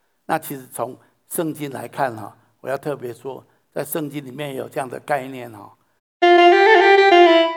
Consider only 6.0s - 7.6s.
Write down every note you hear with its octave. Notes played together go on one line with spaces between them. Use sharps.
F4
F4
G4
A4
F4
G4
G4
F4
E4